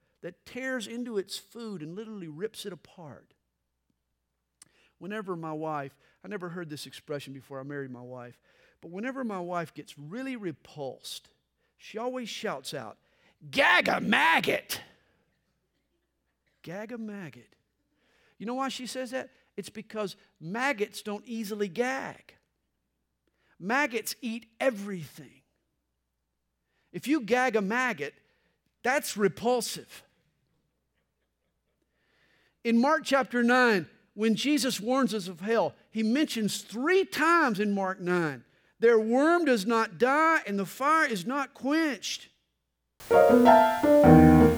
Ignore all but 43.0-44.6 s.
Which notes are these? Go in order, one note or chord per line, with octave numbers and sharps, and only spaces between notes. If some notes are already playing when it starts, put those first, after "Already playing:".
A#4 C5 C#5 D#5 F5
A#3 B3
E5 F5 G5 A5 A#5
D4
E2 D#3
A#3